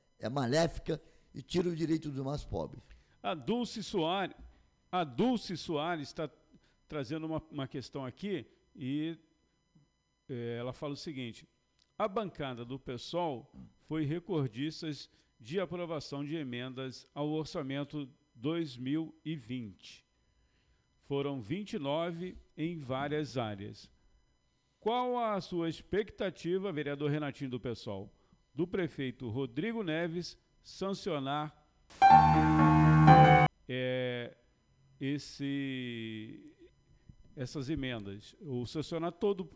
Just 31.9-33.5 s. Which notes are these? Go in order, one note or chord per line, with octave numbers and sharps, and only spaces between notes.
G5
D#2 A5
D#3
D#2
D#3
D2 G5
F#5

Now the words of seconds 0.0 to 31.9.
é maléfica e tira o direito dos mais pobres. A Dulce Soares, a Dulce Soares está trazendo uma, uma questão aqui e é, ela fala o seguinte: a bancada do PSOL foi recordista de aprovação de emendas ao orçamento 2020. Foram 29 em várias áreas. Qual a sua expectativa, vereador Renatinho do PSOL, do prefeito Rodrigo Neves sancionar